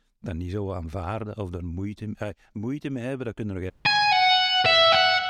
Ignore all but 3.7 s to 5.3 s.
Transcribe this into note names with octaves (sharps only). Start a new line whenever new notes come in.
G#5
F#5
E5
F#5